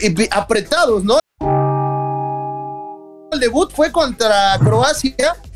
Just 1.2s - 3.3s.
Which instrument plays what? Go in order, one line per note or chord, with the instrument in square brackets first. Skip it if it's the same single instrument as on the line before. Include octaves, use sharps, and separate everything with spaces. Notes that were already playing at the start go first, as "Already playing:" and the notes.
[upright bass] C#3 [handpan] D#4 G4 [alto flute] G#5